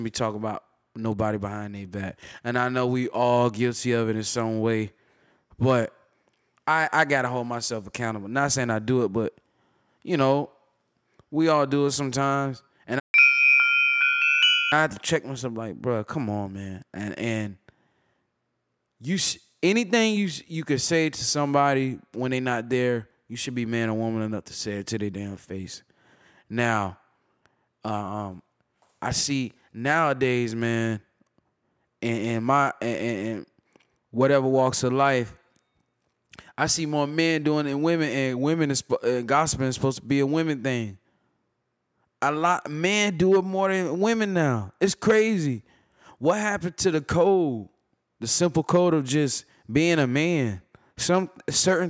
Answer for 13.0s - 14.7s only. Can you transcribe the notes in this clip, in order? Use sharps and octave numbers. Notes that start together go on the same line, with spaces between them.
D7
F6 D#7
F6
F#6 D#7
E7
F#6 F#7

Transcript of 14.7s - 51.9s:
I have to check myself. Like, bro, come on, man, and and you anything you you could say to somebody when they're not there, you should be man or woman enough to say it to their damn face. Now, um, I see nowadays, man, in, in my in, in whatever walks of life, I see more men doing it than women, and women is uh, gossiping is supposed to be a women thing. A lot men do it more than women now. It's crazy. What happened to the code? The simple code of just being a man. Some certain